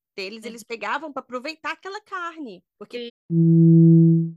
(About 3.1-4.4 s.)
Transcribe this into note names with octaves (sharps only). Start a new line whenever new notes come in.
E3